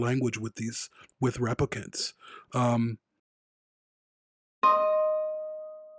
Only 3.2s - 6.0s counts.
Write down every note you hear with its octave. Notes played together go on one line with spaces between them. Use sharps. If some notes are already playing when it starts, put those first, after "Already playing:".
D#5 C6